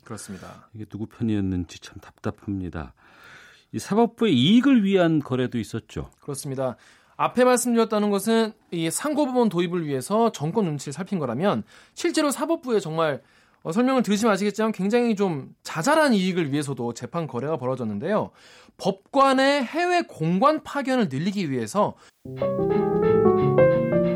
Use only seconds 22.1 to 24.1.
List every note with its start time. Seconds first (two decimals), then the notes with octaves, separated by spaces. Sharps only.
22.25 C3
22.42 G3 C#5
22.58 E3 G4
22.70 G#4
22.75 G#3
22.81 G4
22.92 F3 G#4
23.02 A4
23.09 A2
23.14 G4
23.25 G#3 F#4
23.42 C#3
23.58 E3 C5
23.75 A#3
23.92 F3 D5